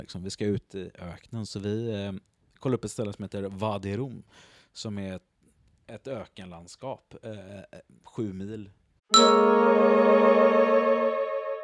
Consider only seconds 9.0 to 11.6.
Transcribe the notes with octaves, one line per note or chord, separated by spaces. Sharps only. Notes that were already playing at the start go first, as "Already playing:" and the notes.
G#3 A#3 A4 C#5 D#5 E6